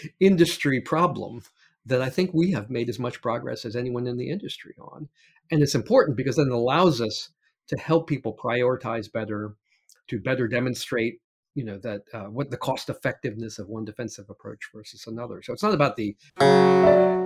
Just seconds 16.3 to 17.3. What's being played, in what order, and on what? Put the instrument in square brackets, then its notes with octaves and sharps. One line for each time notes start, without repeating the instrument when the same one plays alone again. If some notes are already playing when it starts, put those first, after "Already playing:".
[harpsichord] C#3 [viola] F#3
[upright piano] D5 E5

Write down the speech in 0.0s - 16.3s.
industry problem that I think we have made as much progress as anyone in the industry on. And it's important because then it allows us to help people prioritize better, to better demonstrate you know that uh, what the cost effectiveness of one defensive approach versus another. So it's not about the